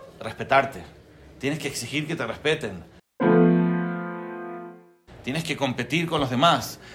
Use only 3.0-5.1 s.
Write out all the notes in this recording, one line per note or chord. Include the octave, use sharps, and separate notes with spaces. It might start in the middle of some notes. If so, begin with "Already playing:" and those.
F3 A3 B3 C5